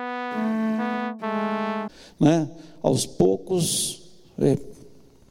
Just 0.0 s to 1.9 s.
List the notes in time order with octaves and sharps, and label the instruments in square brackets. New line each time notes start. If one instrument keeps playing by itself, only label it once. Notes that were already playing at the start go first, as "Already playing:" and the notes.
Already playing: [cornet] B3
[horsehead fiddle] A3
[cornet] B3
[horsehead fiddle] G#3 [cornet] A3